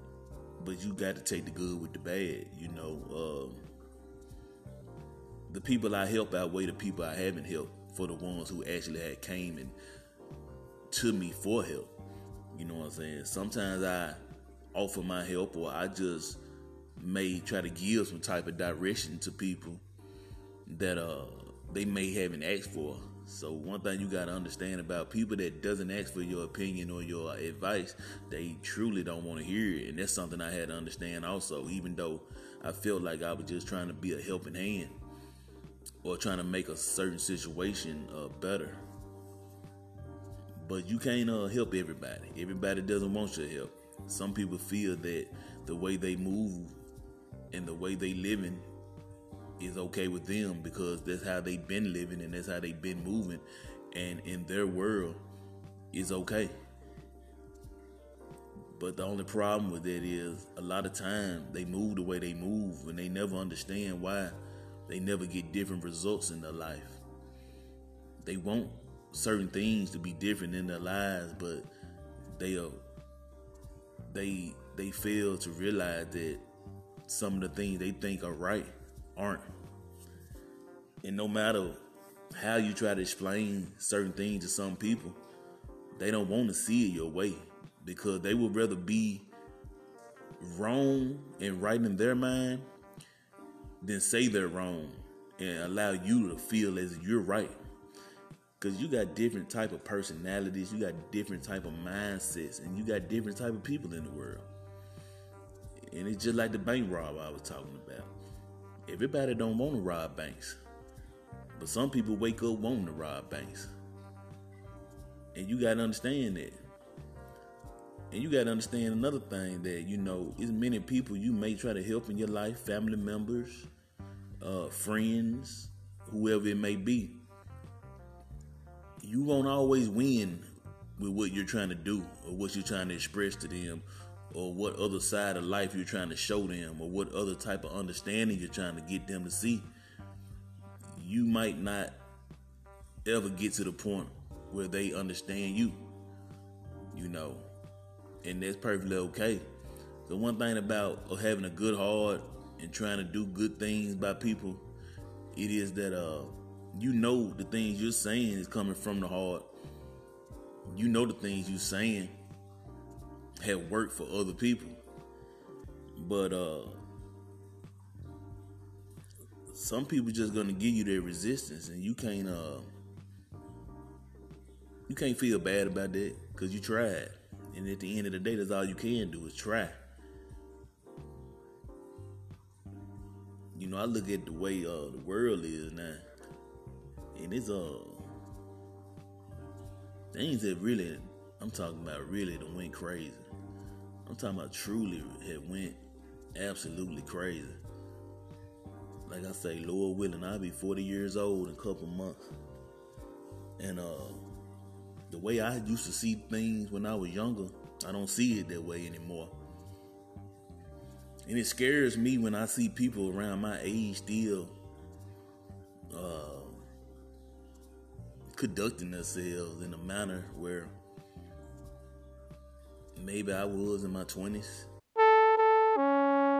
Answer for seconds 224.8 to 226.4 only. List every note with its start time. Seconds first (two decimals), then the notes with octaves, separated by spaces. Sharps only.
224.98 A4
225.37 A4
225.77 C#4